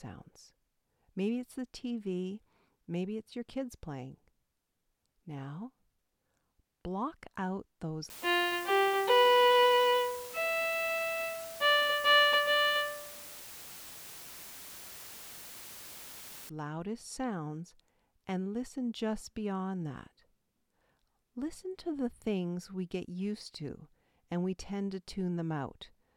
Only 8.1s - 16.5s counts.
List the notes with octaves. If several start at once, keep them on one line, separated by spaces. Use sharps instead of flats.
F4
G4
B4
E5
D5
D5
D5